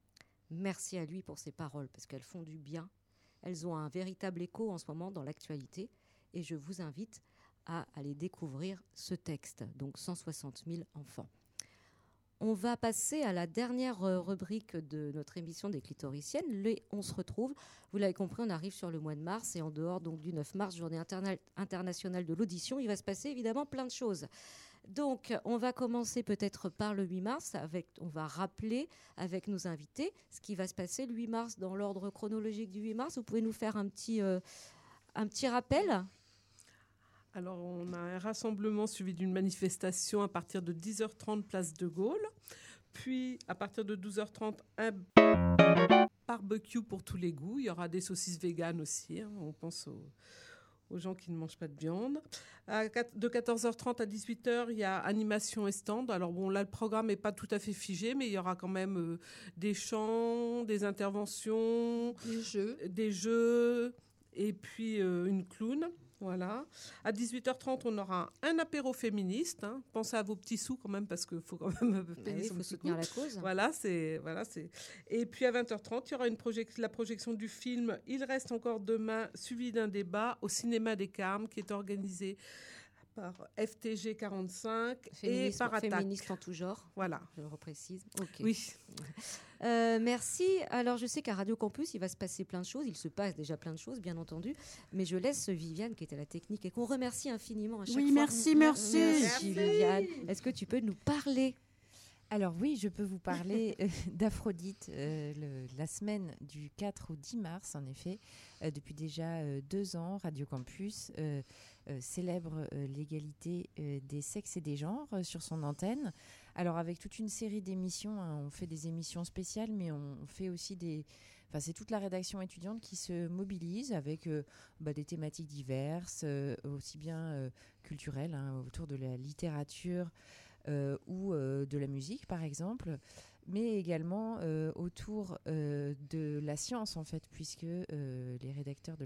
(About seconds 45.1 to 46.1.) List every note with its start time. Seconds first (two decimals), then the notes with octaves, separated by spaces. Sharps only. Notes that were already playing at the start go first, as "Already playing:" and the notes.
45.17 A3 E4 G#4 C#5 D#5 E5
45.34 F2
45.59 E3 F3 C#4 G#4 D5 D#5
45.75 F3 G3 E4 G#4 A#4 C#5
45.90 A3 F4 F#4 D5 F#5 G5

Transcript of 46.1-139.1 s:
barbecue pour tous les goûts. Il y aura des saucisses véganes aussi. hein. On pense aux, aux gens qui ne mangent pas de viande. À de 14h30 à 18h, il y a animation et stand. Alors, bon, là, le programme n'est pas tout à fait figé, mais il y aura quand même euh, des chants, des interventions, des jeux, des jeux et puis euh, une clown. Voilà. À 18h30, on aura un apéro féministe. hein. Pensez à vos petits sous quand même, parce qu'il faut quand même payer Ah oui, son faut soutenir coup. la cause. Voilà, c'est voilà, c'est. Et puis à 20h30, il y aura une la projection du film Il reste encore demain, suivi d'un débat au cinéma des Carmes, qui est organisé par FTG 45 et Féminisme- par Attaque. féministe en tout genre. Voilà. Je le reprécise. Ok. Oui. Euh, merci. Alors, je sais qu'à Radio Campus, il va se passer plein de choses. Il se passe déjà plein de choses, bien entendu. Mais je laisse Viviane, qui était à la technique, et qu'on remercie infiniment à chaque Oui, fois. merci, merci. Merci, Merci. Viviane. Est-ce que tu peux nous parler Alors oui, je peux vous parler euh, d'Aphrodite, euh, la semaine du 4 au 10 mars, en effet. Euh, depuis déjà deux ans, Radio Campus célèbre l'égalité des sexes et des genres sur son antenne. Alors avec toute une série d'émissions, hein, on fait des émissions spéciales, mais on fait aussi des... Enfin, c'est toute la rédaction étudiante qui se mobilise avec bah, des thématiques diverses, aussi bien culturelles, hein, autour de la littérature, ou euh, de la musique, par exemple, mais également euh, autour euh, de la science, en fait, puisque euh, les rédacteurs de